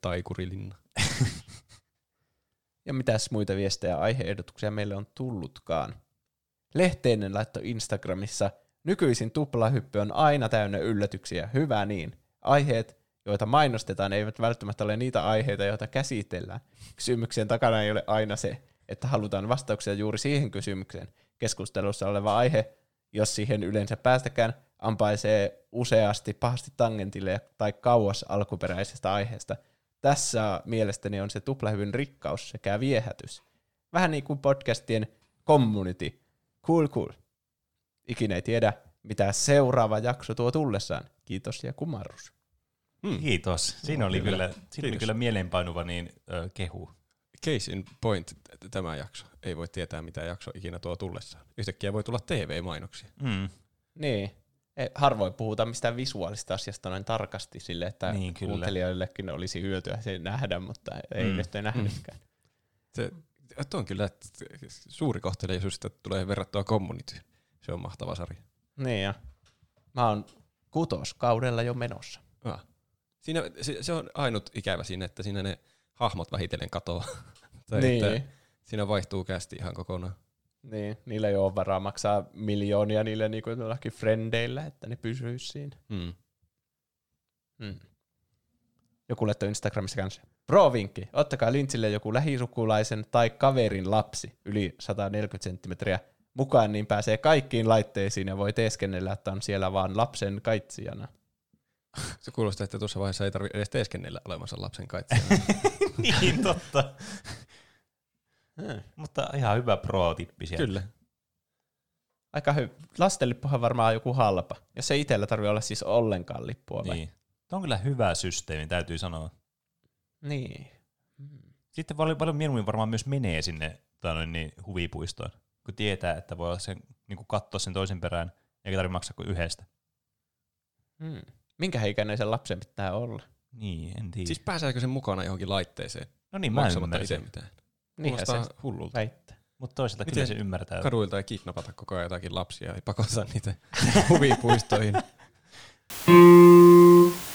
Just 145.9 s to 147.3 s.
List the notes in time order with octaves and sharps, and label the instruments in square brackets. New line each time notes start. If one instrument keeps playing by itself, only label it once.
[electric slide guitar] F3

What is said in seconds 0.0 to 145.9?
taikurilinna. Ja mitäs muita viestejä ja aiheehdotuksia meille on tullutkaan. Lehteinen laittoi Instagramissa, nykyisin tuplahyppy on aina täynnä yllätyksiä, hyvä niin. Aiheet, joita mainostetaan, eivät välttämättä ole niitä aiheita, joita käsitellään. Kysymyksen takana ei ole aina se, että halutaan vastauksia juuri siihen kysymykseen. Keskustelussa oleva aihe, jos siihen yleensä päästäkään, ampaisee useasti pahasti tangentille tai kauas alkuperäisestä aiheesta. Tässä mielestäni on se tuplahyvyn rikkaus sekä viehätys. Vähän niin kuin podcastien community. Cool, cool. Ikinä ei tiedä, mitä seuraava jakso tuo tullessaan. Kiitos ja kumarrus. Hmm. Kiitos. Siinä oli Kyllä. kyllä, siinä oli kyllä mieleenpainuva niin, ö, kehu. Case in point tämä jakso. Ei voi tietää, mitä jakso ikinä tuo tullessaan. Yhtäkkiä voi tulla TV-mainoksia. Mm. Niin. Ei, harvoin puhutaan mistään visuaalista asiasta noin tarkasti sille, että Niin, kyllä. kuuntelijoillekin olisi hyötyä se nähdä, mutta ei Mm. mm. nyt ei nähnytkään. Se, tuo on kyllä että suuri kohteliaisuus, että tulee verrattua communityyn. Se on mahtava sarja. Niin ja mä oon kutoskaudella jo menossa. Ah. Siinä, se, se, on ainut ikävä siinä, että siinä ne hahmot vähitellen katoaa. tai Niin. että siinä vaihtuu kästi ihan kokonaan. Niin, niillä ei ole varaa maksaa miljoonia niille niin kuin jollakin frendeillä, että ne pysyisi siinä. Mm. Mm. Joku laittoi Instagramissa kanssa. Pro-vinkki, ottakaa lintsille joku lähisukulaisen tai kaverin lapsi yli 140 senttimetriä mukaan, niin pääsee kaikkiin laitteisiin ja voi teeskennellä, että on siellä vaan lapsen kaitsijana. Se kuulostaa, että tuossa vaiheessa ei tarvitse edes teeskennellä olevansa lapsen kaitsijana. niin, totta. Hmm. Mutta ihan hyvä pro-tippi sieltä. Kyllä. Aika hyvä. Lastenlippuhan varmaan joku halpa, jos ei itsellä tarvitse olla siis ollenkaan lippua. vai? Niin. Tämä on kyllä hyvä systeemi, täytyy sanoa. Niin. Sitten paljon, paljon mieluummin varmaan myös menee sinne tai noin, niin, huvipuistoon, kun tietää, että voi olla sen, niin kuin katsoa sen toisen perään, eikä tarvitse maksaa kuin yhdestä. Hmm. Minkä ikäinen sen lapsen pitää olla? Niin, en tiedä. Siis pääseekö sen mukana johonkin laitteeseen? No niin, mä Maksamatta ymmärsin. itse mitään. Niinhän Kuulostaa se hullulta. väittää. Mutta toisaalta kyllä se ymmärtää. Kaduilta ei kidnapata koko ajan jotakin lapsia ja pakota niitä huvipuistoihin.